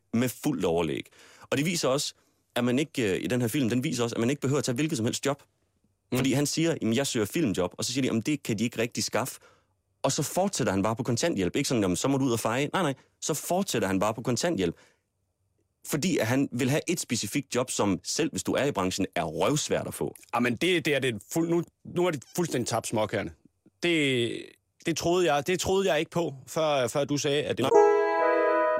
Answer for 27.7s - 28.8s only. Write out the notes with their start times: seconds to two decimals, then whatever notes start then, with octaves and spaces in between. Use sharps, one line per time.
27.71 E4 G#4 A#4
28.21 B4 D#5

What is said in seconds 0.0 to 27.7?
med fuldt overlæg. Og det viser også, at man ikke, øh, i den her film, den viser også, at man ikke behøver at tage hvilket som helst job. Mm. Fordi han siger, at jeg søger filmjob, og så siger de, at det kan de ikke rigtig skaffe. Og så fortsætter han bare på kontanthjælp. Ikke sådan, jamen, så må du ud og feje. Nej, nej, så fortsætter han bare på kontanthjælp. Fordi at han vil have et specifikt job, som selv hvis du er i branchen, er røvsvært at få. Jamen, Ah, det, det er det fuld, nu, nu er det fuldstændig tabt småkærne. Det, det, troede jeg, det troede jeg ikke på, før, før du sagde, at det Nej.